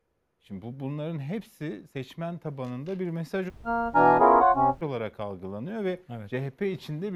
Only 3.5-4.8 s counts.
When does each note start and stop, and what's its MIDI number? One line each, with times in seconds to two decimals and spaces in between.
3.66 3.88 58
3.66 3.88 89
3.95 4.17 47
3.95 4.17 52
3.95 4.17 62
3.95 4.17 80
3.95 4.17 82
3.95 4.17 89
4.20 4.39 59
4.20 4.39 61
4.20 4.39 64
4.20 4.39 65
4.20 4.39 68
4.20 4.39 70
4.40 4.52 65
4.40 4.52 73
4.40 4.52 78
4.55 4.70 48
4.55 4.70 61